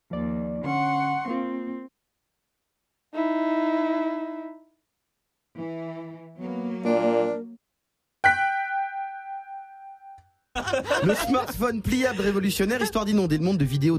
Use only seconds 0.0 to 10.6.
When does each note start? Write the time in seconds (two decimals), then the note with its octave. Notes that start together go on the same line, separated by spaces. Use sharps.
0.11 D#2 F3 D5
0.64 D3 C#4 F#5 C6 C#6
1.28 A#3 C4 F4
3.14 D#4 E4
5.57 E3 E4
6.38 F#3 A#3 B3
6.85 A#2 D4 A#4
8.24 G5 F#6 B6